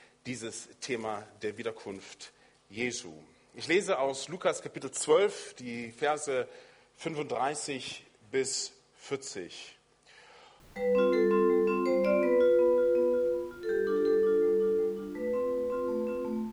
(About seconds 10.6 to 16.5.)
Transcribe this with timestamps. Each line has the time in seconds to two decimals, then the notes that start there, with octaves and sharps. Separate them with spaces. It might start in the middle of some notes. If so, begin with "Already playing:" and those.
10.76 G3 B4
10.95 C4 F4
11.13 G3 A4
11.31 C4 F4
11.50 G3
11.67 C4 F4
11.86 G3 C5
12.04 C4 F4 D5
12.22 B3 B4
12.41 F4
12.59 B3
12.78 F4
12.95 B3
13.13 F4
13.32 B3
13.51 F4
13.63 A4
13.68 G3 G4
13.87 D4 F4 A4
13.96 G4
14.05 G3 A4
14.23 D4 F4
14.42 G3
14.60 D4 F4
14.78 G3
14.97 D4 F4
15.15 A3 B4
15.34 C4 F4
15.51 A3
15.70 C4 F4
15.89 A3
16.07 C4 F4
16.25 A3